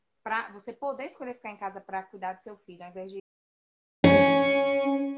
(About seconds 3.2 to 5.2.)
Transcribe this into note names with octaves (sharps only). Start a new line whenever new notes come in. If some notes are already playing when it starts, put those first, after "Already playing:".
C#4